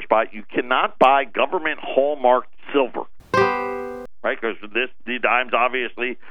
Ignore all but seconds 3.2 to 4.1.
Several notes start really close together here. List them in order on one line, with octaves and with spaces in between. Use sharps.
C5 G4 B3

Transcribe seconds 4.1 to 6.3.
right? Because this the dimes obviously